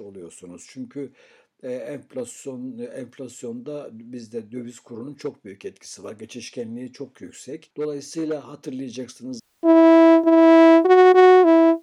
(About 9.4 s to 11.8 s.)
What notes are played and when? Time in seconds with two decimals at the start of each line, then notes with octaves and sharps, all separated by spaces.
9.65 E4
10.25 E4
10.85 F#4
11.14 F#4
11.44 E4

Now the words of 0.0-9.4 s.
oluyorsunuz. Çünkü e, enflasyon enflasyonda bizde döviz kurunun çok büyük etkisi var. Geçişkenliği çok yüksek. Dolayısıyla hatırlayacaksınız